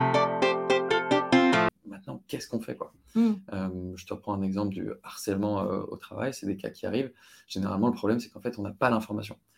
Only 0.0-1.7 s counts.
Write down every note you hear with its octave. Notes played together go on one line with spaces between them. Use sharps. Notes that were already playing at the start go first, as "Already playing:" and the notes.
Already playing: C3 F3 A3
A4 D5
G4 C5
G4 C5
F4 A4
D4 G4
C4 F4
A2 F3 A3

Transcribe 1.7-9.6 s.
maintenant, qu'est-ce qu'on fait quoi? Hmm. euh, Je te reprends un exemple du harcèlement euh, au travail, c'est des cas qui arrivent. Généralement, le problème, c'est qu'en fait, on n'a pas l'information.